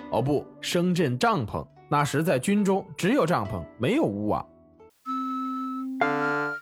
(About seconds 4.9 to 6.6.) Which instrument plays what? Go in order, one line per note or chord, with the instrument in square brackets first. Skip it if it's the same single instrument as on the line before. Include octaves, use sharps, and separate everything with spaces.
[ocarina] C4 [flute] E6
[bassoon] D3 [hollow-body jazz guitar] F5
[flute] F6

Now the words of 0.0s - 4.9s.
哦不，声震帐篷。那时在军中只有帐篷，没有屋瓦。